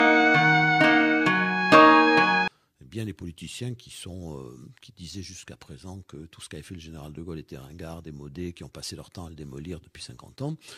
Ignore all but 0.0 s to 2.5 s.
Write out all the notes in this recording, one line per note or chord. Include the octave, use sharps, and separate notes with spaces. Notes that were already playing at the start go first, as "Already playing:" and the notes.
Already playing: A#3 D#4 F#5
D#3
A#3 D#4
F#3 G#5
A#3 D#4 A#4 C#5
F#3